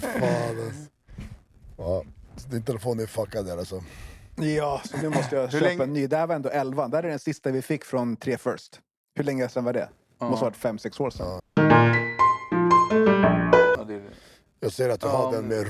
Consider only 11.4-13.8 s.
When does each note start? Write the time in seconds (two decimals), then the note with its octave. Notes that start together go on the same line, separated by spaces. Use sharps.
11.57 D#3
11.70 A#2
11.93 B6
12.19 C6
12.52 F3
12.71 C6
12.90 A3
13.06 G3
13.23 A#1
13.53 B4